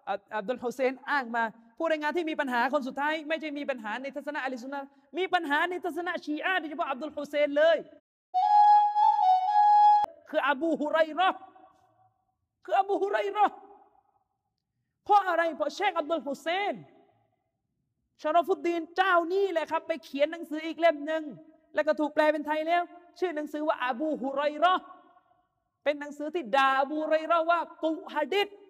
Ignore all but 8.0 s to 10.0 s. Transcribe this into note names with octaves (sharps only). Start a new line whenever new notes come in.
F#5
G#5
G#5
A5
G#5
F#5
G#5